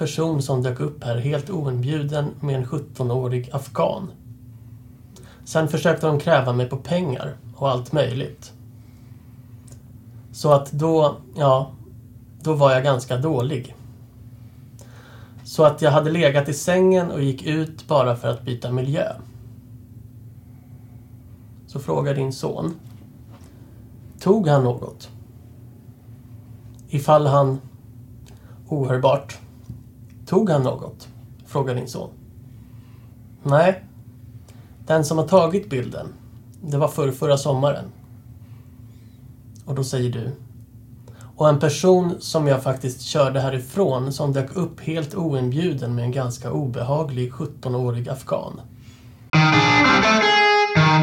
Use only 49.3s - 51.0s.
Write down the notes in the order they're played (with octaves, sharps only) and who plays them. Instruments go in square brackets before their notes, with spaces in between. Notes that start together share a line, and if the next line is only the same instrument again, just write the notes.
[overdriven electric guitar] D#3
D4 G#4
G3 C4
A4 E5
G#4
D#3